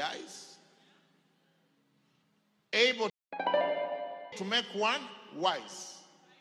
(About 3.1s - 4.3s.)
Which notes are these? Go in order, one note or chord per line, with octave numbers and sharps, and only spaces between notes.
G#5
G5
B5
D5
F5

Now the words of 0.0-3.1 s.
eyes. Able